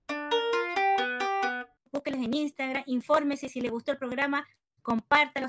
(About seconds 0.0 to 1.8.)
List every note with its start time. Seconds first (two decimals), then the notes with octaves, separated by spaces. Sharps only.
0.09 D4
0.31 A#4
0.53 F4
0.76 G4
0.98 B3
1.20 G4
1.43 B3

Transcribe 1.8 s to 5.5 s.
búsquenlos en Instagram, infórmese si les gustó el programa, compártalo,